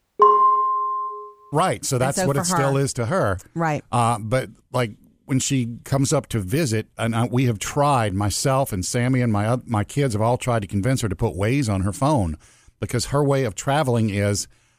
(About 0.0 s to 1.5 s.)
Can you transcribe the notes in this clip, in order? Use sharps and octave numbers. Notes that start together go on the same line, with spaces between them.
G#4 C6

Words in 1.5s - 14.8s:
Right. So that's so what it still is to her. Right. Uh, but like when she comes up to visit, and I, we have tried, myself and Sammy and my my kids have all tried to convince her to put Waze on her phone because her way of traveling is,